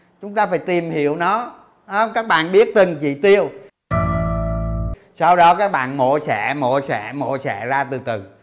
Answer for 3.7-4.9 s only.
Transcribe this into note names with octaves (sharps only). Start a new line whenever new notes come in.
A1 F#2 D5 E5